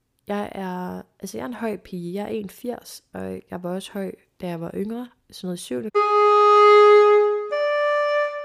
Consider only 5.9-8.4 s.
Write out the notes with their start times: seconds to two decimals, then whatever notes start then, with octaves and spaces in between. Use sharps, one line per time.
5.96 G#4
7.52 D5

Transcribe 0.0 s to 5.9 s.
jeg er, altså jeg er en høj pige, jeg er 1,80, og jeg var også høj, da jeg var yngre. Så noget i 7.